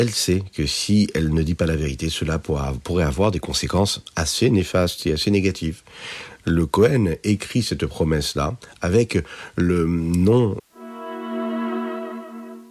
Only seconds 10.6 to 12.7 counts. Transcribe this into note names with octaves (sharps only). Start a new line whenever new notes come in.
A#3 E4 F#4 E5